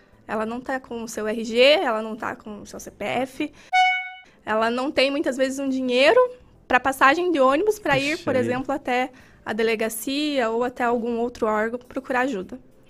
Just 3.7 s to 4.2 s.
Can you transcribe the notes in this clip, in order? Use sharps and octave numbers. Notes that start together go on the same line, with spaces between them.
F#5